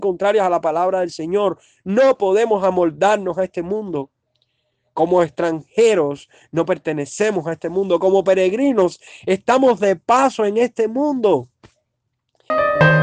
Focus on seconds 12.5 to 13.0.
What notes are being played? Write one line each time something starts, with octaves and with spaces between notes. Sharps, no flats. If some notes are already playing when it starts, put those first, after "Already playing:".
Already playing: C4 D#5
D5
D3
D#3 C5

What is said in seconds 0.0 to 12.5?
contrarias a la palabra del Señor. No podemos amoldarnos a este mundo. Como extranjeros no pertenecemos a este mundo. Como peregrinos estamos de paso en este mundo.